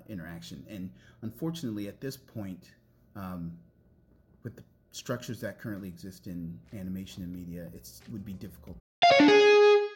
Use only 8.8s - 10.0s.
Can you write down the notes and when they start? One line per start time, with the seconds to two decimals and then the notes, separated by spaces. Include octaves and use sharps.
9.03 F5
9.11 C#5
9.20 D4
9.28 G#4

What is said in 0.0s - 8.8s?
interaction. And unfortunately, at this point, um, with the structures that currently exist in animation and media, it would be difficult